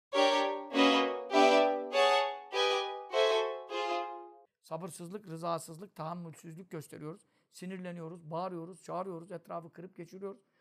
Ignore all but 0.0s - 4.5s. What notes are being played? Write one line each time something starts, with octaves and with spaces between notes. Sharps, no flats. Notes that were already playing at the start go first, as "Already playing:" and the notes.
D4 G4 A#4 C#5
A#3 C#4 F#4 B4 D#5
B3 D4 G4 B4 E5
G#4 C#5 F#5 A5
G4 B4 D#5 G#5
F#4 A4 C5 E5 G#5
F4 G#4 C5